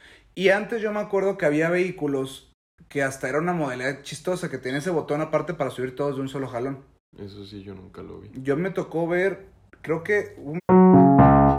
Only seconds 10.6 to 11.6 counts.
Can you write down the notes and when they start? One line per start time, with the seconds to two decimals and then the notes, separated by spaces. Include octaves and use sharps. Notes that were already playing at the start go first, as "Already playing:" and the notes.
10.69 F#3
10.93 C#3
11.18 C#2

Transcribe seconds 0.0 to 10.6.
Y antes yo me acuerdo que había vehículos que hasta era una modalidad chistosa, que tenía ese botón aparte para subir todos de un solo jalón. Eso sí, yo nunca lo vi. Yo me tocó ver, creo que un